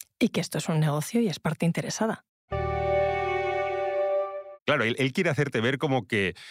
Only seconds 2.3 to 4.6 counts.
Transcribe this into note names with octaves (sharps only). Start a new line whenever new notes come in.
D#1 F#4 G4 D5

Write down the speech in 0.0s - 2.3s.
Y que esto es un negocio y es parte interesada.